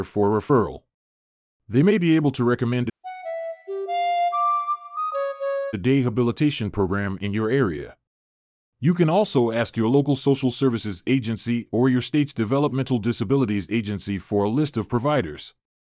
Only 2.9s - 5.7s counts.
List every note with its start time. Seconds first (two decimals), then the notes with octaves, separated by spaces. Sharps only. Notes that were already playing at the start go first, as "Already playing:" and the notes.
3.04 F#5
3.25 E5
3.68 G4
3.87 F5
4.32 D6
4.96 D#6
5.13 C#5
5.40 C#5